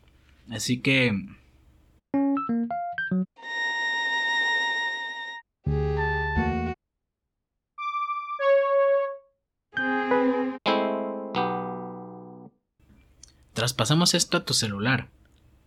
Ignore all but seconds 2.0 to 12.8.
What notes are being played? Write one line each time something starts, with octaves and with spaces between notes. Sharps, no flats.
C#4
E6
A#3
F5
G6
F#3
A#5 A#6
D2 G4 G#4
A5
E2 A3 A#3 F#4
D6
C#5
C4 G#4 G6
B4
G#3 A3 C4 E4 C5
B1 B3 G4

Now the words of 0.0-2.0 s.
Así que